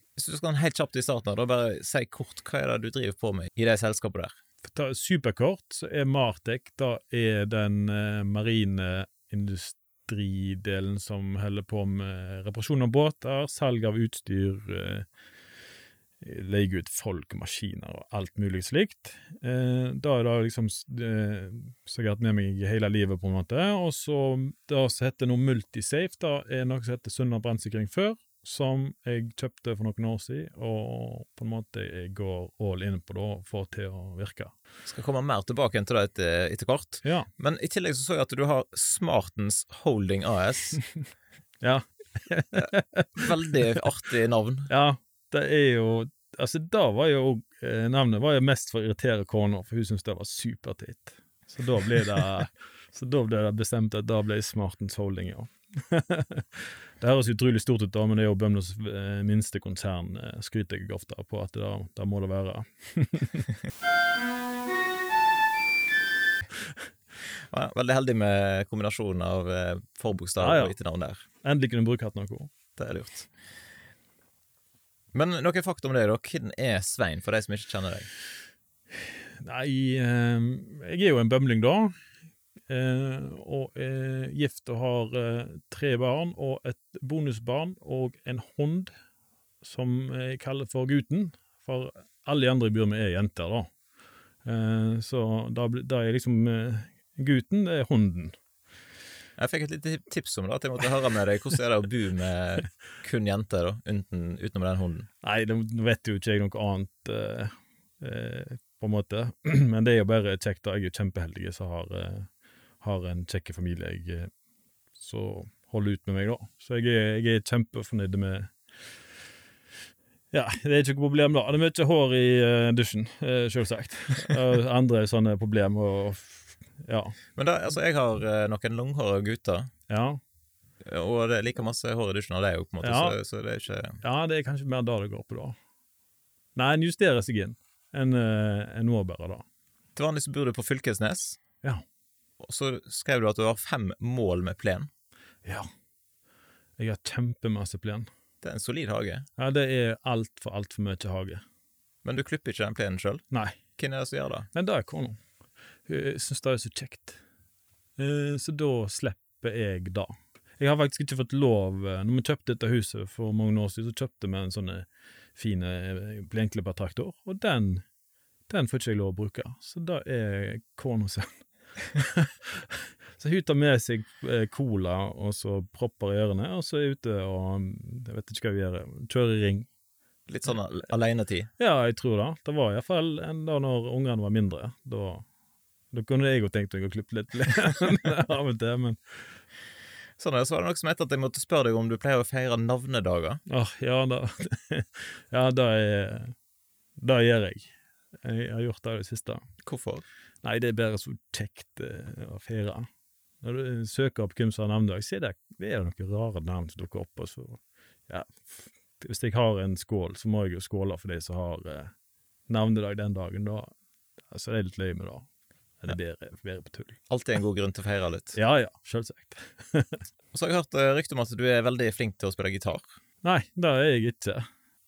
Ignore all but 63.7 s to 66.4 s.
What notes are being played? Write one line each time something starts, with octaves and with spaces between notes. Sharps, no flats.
F5 G6
B3
F#4 A#6
A5
D7
G6 A6